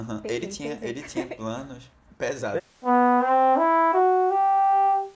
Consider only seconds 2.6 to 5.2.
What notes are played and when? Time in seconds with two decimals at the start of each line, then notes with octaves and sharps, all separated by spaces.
2.84 B3
3.21 C4
3.57 E4
3.94 F#4
4.30 G4